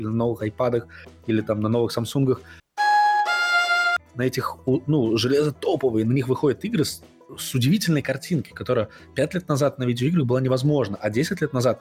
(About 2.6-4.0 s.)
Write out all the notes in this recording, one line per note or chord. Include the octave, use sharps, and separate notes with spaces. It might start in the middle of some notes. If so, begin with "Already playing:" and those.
G#5
F5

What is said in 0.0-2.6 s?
или на новых айпадах или там на новых самсунгах,